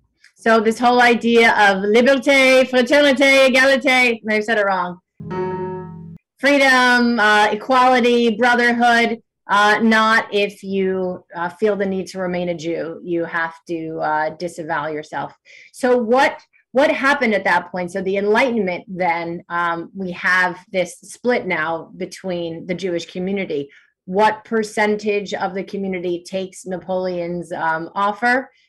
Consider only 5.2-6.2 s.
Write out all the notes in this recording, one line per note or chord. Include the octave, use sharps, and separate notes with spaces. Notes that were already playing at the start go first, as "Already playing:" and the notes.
Already playing: F#2 C#3 E3 G#3
F#3
F#3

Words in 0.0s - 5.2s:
So this whole idea of liberté, fraternité, égalité, maybe I said it wrong,